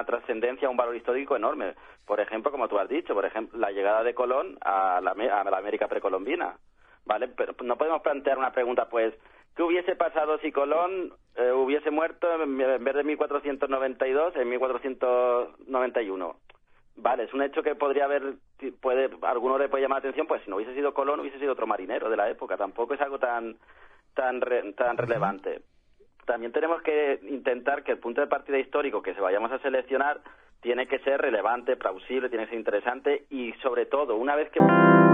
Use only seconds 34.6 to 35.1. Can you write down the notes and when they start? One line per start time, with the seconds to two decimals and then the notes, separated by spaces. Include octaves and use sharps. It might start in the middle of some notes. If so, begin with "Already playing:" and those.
Already playing: E3 G3 C4
34.69 F4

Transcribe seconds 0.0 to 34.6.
trascendencia, un valor histórico enorme. Por ejemplo, como tú has dicho, por ejemplo, la llegada de Colón a la, a la América precolombina. ¿vale? Pero no podemos plantear una pregunta, pues, ¿qué hubiese pasado si Colón eh, hubiese muerto en en vez de 1492 en 1491? Vale, es un hecho que podría haber puede, alguno le puede llamar la atención, pues si no hubiese sido Colón, hubiese sido otro marinero de la época. Tampoco es algo tan, tan, re- tan relevante. También tenemos que intentar que el punto de partida histórico que se vayamos a seleccionar tiene que ser relevante, plausible, tiene que ser interesante y, sobre todo, una vez que